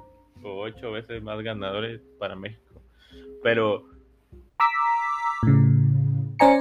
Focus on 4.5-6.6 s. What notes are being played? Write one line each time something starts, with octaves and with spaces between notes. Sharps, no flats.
A#5 D6 E6 B6
A2 C#3
C#4 C5 D5 G#5 A#5 C#7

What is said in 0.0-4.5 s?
ocho veces más ganadores para México. Pero